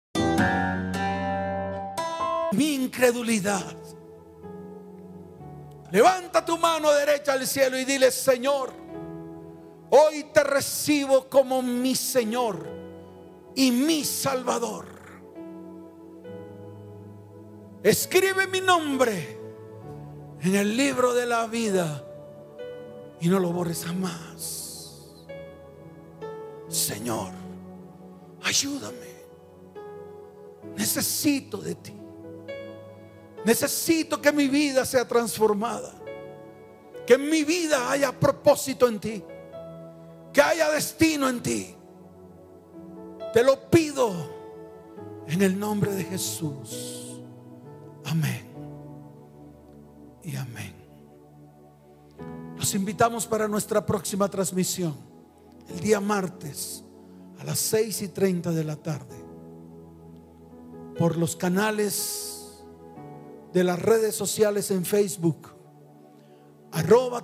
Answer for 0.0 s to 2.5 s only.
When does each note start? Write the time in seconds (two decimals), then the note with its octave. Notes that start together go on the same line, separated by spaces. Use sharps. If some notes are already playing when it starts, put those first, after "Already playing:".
0.15 E2 E3 G4
0.38 F#2 F#3 A#3 G6 A6
0.94 G3 C4
1.98 E4
2.20 C6